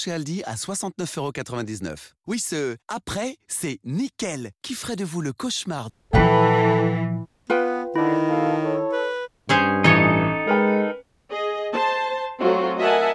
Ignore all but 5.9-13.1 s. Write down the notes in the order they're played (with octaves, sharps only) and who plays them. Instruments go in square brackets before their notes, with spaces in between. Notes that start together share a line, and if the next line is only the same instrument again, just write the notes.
[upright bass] A#2 F3 [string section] E3 [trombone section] A4 [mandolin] B4 F#5 G5
[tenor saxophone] B3 [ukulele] F4 B4 G5
[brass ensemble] D3 [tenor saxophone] D#3 [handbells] E4
[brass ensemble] B2 A4 F5
A4 C#5
[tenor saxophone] B4
[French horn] G2 [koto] C#4 G#4 C5
[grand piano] A1 E3 C#7 [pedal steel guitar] D#4 A4 [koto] C#5 D#5
[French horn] G#3 [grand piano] A#4 B4 G5
[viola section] G#4 D#5
C5 A5
F#3 A3 C4 F4 F#4
A#4 D#5 E5 F#5 G#5 A5